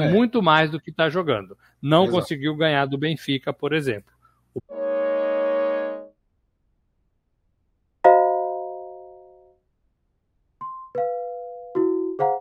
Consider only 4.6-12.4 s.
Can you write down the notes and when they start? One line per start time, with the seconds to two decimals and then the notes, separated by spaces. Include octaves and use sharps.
4.71 G#3 A#3 D#4 C#5
8.04 F#4 C5 D#5 F5 A#5
10.61 C6
10.95 B4 F5
11.75 E4 F#4
12.19 G#4 C5 F5 F#5 A#5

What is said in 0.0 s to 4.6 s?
é. muito mais do que está jogando. Não Exato. conseguiu ganhar do Benfica, por exemplo. O